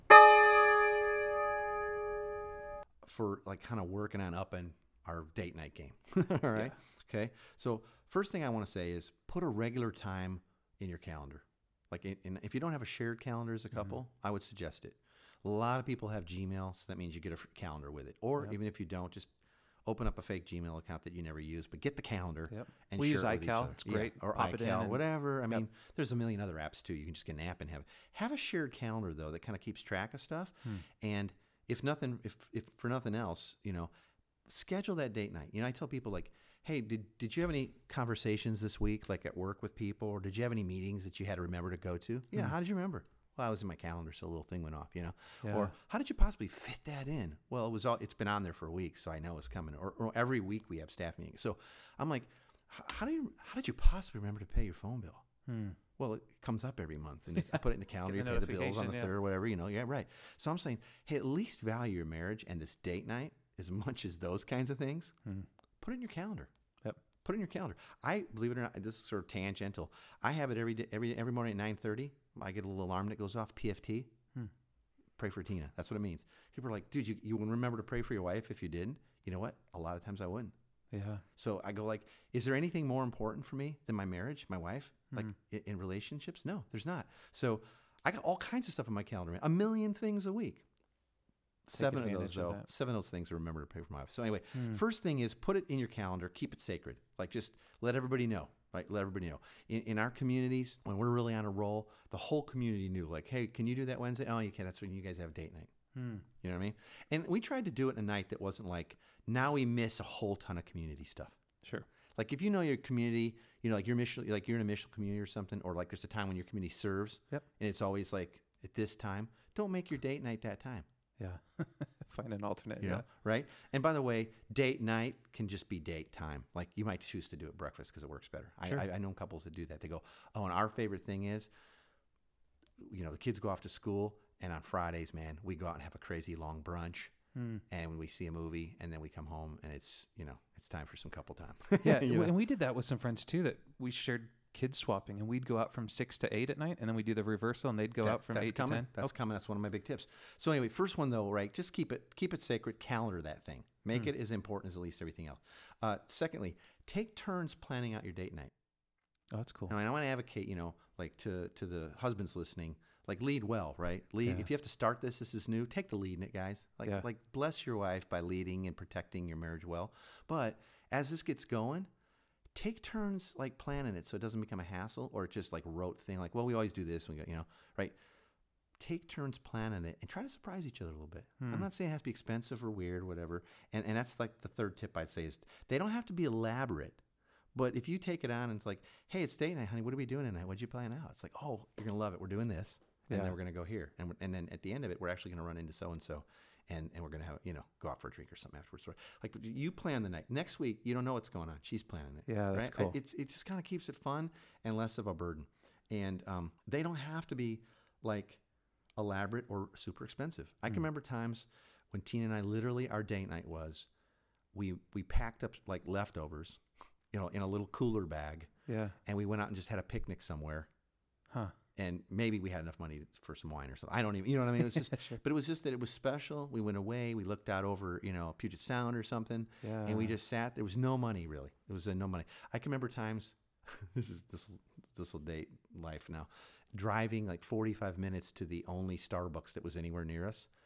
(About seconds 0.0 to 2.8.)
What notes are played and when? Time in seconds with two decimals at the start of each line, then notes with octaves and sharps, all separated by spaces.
0.10 G#4 D5 D#6